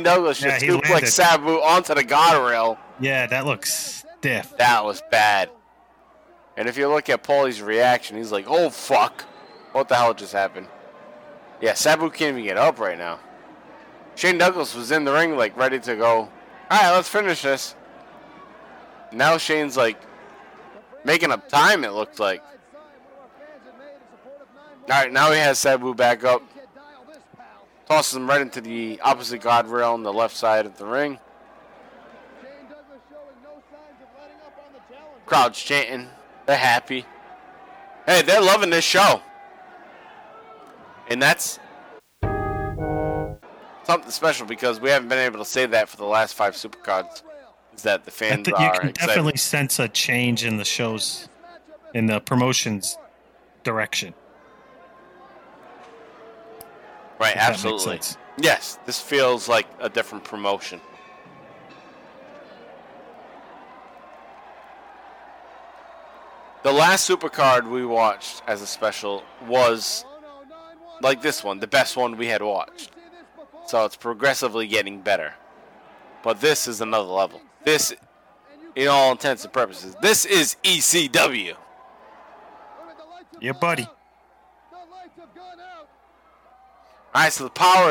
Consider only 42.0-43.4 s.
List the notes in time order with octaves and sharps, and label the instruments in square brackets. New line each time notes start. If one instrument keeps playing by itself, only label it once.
[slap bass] D1 G1 [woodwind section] D#4 G4 G#4
[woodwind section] G#2 F#5 [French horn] D#3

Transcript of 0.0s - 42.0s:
Douglas just he suplexed landed. Sabu onto the guardrail. Yeah, that looks stiff. That was bad. And if you look at Paulie's reaction, he's like, oh fuck, what the hell just happened? Yeah, Sabu can't even get up right now. Shane Douglas was in the ring, like, ready to go. All right, let's finish this. Now Shane's like making up time. It looked like. Sign one of our fans had made in support of 911. All right, now he has Sabu back up. You can't dial this, pal. Tosses him right into the opposite guardrail on the left side of the ring. Shane Douglas showing no signs of letting up on the challenge. Crowd's chanting. They're happy. Hey, they're loving this show. And that's